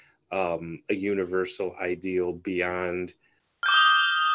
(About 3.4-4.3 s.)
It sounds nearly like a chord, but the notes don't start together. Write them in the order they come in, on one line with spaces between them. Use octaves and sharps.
F6 G6 D6 G7 D#6